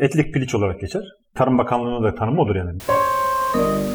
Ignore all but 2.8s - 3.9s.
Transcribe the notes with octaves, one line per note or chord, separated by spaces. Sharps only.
C5 C#5
G1 A#4 D5 D#5